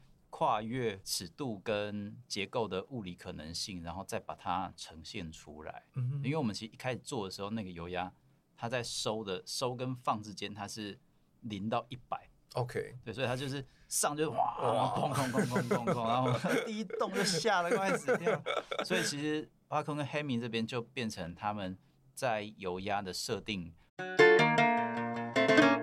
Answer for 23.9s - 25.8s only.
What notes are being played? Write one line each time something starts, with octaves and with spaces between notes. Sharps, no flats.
F#3
F#3 F4 A4
D#3 A#3
A3 A#3
A#2
A#2
A#2
A#2 A3 C4
A3 C4
A#2 D#4
A#3 C#4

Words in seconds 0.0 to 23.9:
跨越尺度跟结构的物理可能性，然后再把它呈现出来。嗯，因为我们其实一开始做的时候，那个油压。它在收的收跟放之间，它是 零到一百，OK，对，所以它就是上就哇，砰砰砰砰砰砰，然后 第一动就吓得快死掉。所以其实挖空跟 Hemi 这边就变成他们 在油压的设定